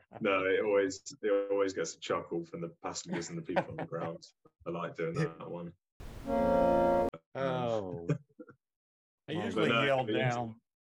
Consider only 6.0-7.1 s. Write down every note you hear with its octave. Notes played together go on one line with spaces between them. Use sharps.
F2 A#3 C#4